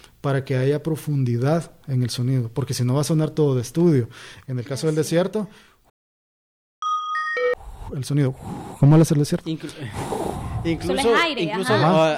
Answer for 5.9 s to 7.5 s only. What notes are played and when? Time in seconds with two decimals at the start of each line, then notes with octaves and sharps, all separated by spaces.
6.82 D#6
7.15 A#6
7.37 B4